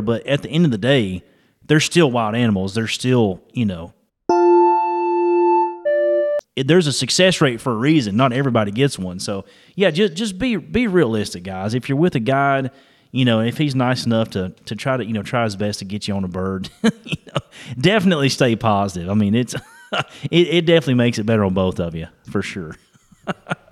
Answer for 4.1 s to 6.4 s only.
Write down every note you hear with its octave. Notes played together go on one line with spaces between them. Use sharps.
F4 A5
D5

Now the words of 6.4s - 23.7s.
there's a success rate for a reason. Not everybody gets one. So, yeah, just just be be realistic, guys. If you're with a guide, you know, if he's nice enough to to try to, you know, try his best to get you on a bird, you know, definitely stay positive. I mean, it's it, it definitely makes it better on both of you for sure.